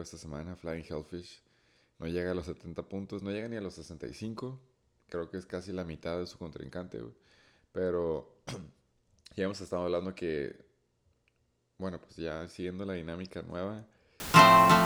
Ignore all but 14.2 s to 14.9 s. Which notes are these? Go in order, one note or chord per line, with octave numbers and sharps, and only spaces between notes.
A2 F3 A3 C4 C5
F3 A3